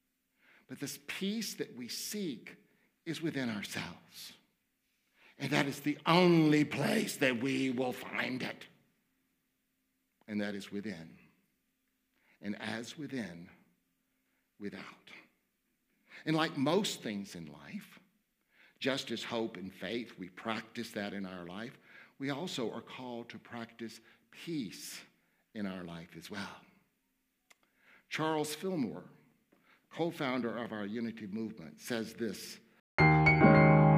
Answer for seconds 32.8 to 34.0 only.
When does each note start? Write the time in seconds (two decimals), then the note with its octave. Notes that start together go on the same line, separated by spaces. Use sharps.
32.98 D#2 C7
33.26 C#7
33.41 D#3 G#3 C#4
33.55 C7